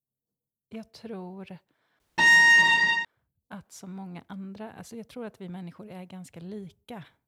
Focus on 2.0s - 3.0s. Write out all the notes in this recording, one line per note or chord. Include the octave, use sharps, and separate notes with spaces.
A#5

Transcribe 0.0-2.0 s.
Jag tror